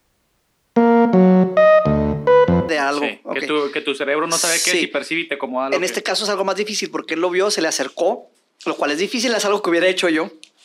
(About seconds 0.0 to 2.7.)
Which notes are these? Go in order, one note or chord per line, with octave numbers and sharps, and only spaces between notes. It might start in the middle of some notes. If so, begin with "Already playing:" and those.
A#3
F#3
D#5
D2
B4
F2